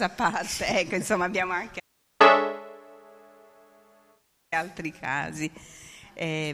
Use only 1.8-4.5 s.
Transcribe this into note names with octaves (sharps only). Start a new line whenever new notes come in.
G#3 D4 G#4 A4 C#5 E5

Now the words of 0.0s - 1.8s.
a parte, ecco, insomma abbiamo anche